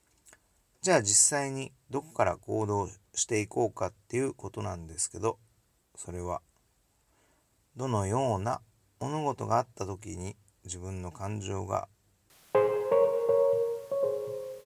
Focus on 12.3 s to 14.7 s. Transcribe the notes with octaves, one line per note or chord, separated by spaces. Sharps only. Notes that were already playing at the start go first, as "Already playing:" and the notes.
G#4 C5
A#4 C#5
A#4 C#5
C#5
G#4 C5